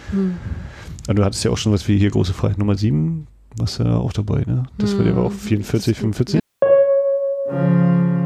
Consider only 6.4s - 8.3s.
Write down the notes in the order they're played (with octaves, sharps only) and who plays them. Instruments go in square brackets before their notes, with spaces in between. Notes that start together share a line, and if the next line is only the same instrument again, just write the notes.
[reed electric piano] C#5
[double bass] C#3 F3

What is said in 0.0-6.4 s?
hm. Und du hattest ja auch schon was wie hier große Freiheit Nummer 7, was ja auch dabei, ne? Das war ja Hm. auch 44, 45.